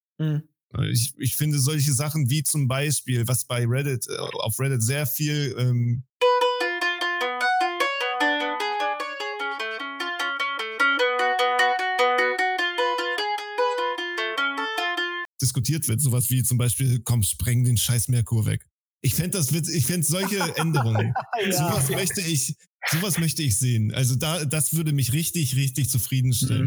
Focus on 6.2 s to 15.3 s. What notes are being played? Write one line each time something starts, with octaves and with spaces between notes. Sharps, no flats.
B4
B4
F4
F4
F4
B3
F#5
F4
C#5
B3
D4
B3
G#4
D4
C#5
G#4
C#4
A3
C#4
F4
C#4
C#4
A3
C#4
B3
F#4
B3
F#4
F#4
B3
F#4
F#4
F4
B4
F4
G#4
G#4
B4
F4
F4
A3
C#4
A4
F4
F4